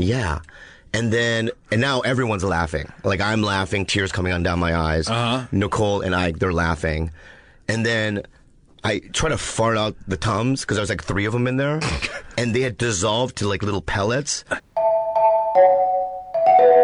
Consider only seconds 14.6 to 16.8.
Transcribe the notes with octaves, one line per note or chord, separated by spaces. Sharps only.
E5 A5
E5 A5
C#5 F#5
E5
F#5
B4 E5